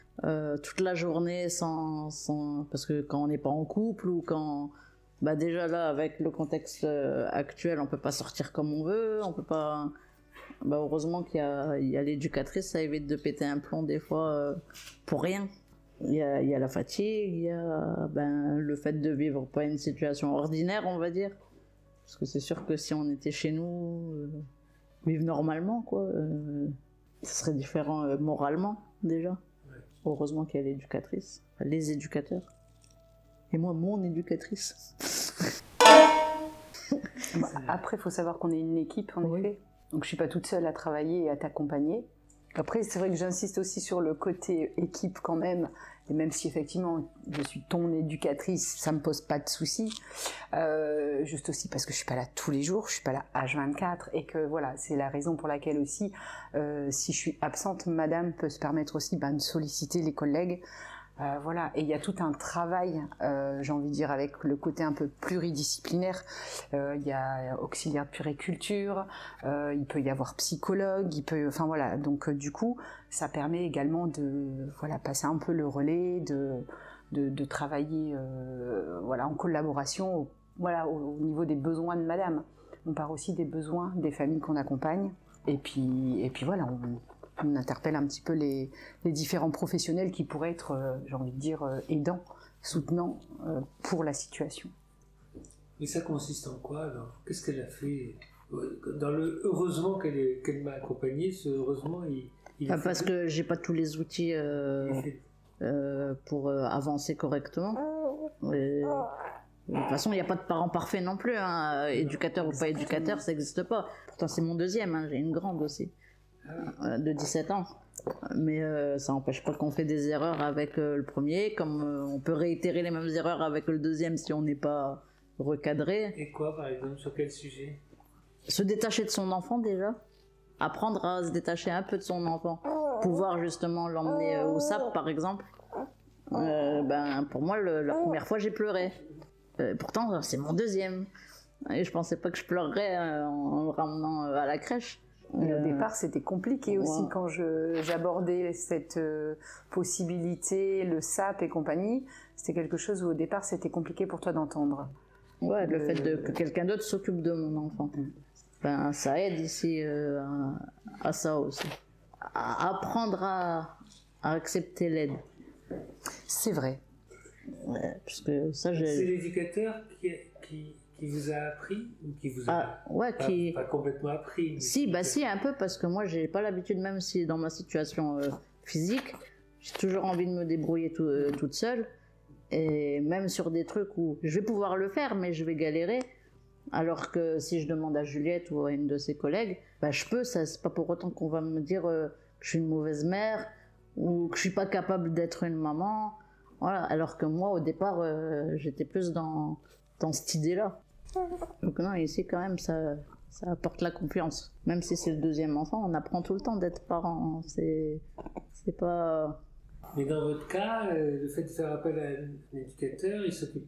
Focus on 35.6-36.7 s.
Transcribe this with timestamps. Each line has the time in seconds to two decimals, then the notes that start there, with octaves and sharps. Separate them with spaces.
35.80 B4
35.85 A3
35.90 D#4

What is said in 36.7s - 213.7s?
Bah, après, il faut savoir qu'on est une équipe, en Oui. effet. Donc, je suis pas toute seule à travailler et à t'accompagner. Après, c'est vrai que j'insiste aussi sur le côté équipe quand même. Et même si effectivement, je suis ton éducatrice, ça me pose pas de soucis. Euh, juste aussi parce que je suis pas là tous les jours, je suis pas là H24 et que voilà, c'est la raison pour laquelle aussi, euh, si je suis absente, Madame peut se permettre aussi ben, de solliciter les collègues. Euh, voilà, et il y a tout un travail, euh, j'ai envie de dire, avec le côté un peu pluridisciplinaire. Euh, Il y a auxiliaire de puriculture, euh, il peut y avoir psychologue, il peut, enfin voilà. Donc euh, du coup, ça permet également de, voilà, passer un peu le relais, de, de, de travailler, voilà, en collaboration, au, voilà, au, au niveau des besoins de Madame. On part aussi des besoins des familles qu'on accompagne. Et puis, et puis voilà, on, on interpelle un petit peu les, les différents professionnels qui pourraient être, euh, j'ai envie de dire, euh, aidants, soutenants euh, pour la situation. Et ça consiste en quoi alors? Qu'est-ce qu'elle a fait? Dans le heureusement qu'elle est- qu'elle m'a accompagné, ce heureusement, il, il Ah, parce fait- que j'ai pas tous les outils euh, euh, pour euh, avancer correctement. Et, de toute façon, il n'y a pas de parents parfaits non plus. Hein. Éducateur ou pas éducateur, ça n'existe pas. Pourtant, c'est mon deuxième. Hein. J'ai une grande aussi, de 17 ans. Mais euh, ça n'empêche pas qu'on fait des erreurs avec euh, le premier, comme euh, on peut réitérer les mêmes erreurs avec le deuxième si on n'est pas recadré. Et quoi, par exemple, sur quel sujet? Se détacher de son enfant déjà. Apprendre à se détacher un peu de son enfant. Pouvoir justement l'emmener au SAP par exemple. Ben, pour moi, le- la première fois, j'ai pleuré. Pourtant, c'est mon deuxième. Et je pensais pas que je pleurerais euh, en le ramenant à la crèche. Euh, au départ, c'était compliqué aussi quand je- j'abordais cette euh, possibilité, le SAP et compagnie. C'était quelque chose où au départ, c'était compliqué pour toi d'entendre. Ouais, le Le- fait de, que quelqu'un d'autre s'occupe de mon enfant. Ben, ça aide ici euh, à, à ça aussi. À apprendre à, à accepter l'aide. C'est vrai. Ouais, parce que ça, C'est l'éducateur qui, qui, qui vous a appris ou qui vous a Ah, ouais, pas, qui. pas complètement appris Si, bah si, un peu, parce que moi, j'ai pas l'habitude, même si dans ma situation euh, physique, j'ai toujours envie de me débrouiller tout- euh, toute seule. Et même sur des trucs où je vais pouvoir le faire, mais je vais galérer. Alors que si je demande à Juliette ou à une de ses collègues, bah je peux, ça c'est pas pour autant qu'on va me dire euh, que je suis une mauvaise mère ou que je suis pas capable d'être une maman. Voilà, alors que moi au départ j'étais plus dans, dans cette idée-là. Donc non, ici quand même ça, ça apporte la confiance. Même si c'est le deuxième enfant, on apprend tout le temps d'être parent. C'est, c'est pas. Mais dans votre cas, euh, le fait de faire appel à un éducateur, il s'occupe